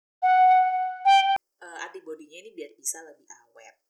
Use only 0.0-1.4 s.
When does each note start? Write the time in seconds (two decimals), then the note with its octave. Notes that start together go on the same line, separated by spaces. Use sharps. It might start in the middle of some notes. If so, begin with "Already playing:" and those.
0.23 F#5
1.05 G5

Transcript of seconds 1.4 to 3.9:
uh, antibodinya ini biar bisa lebih awet.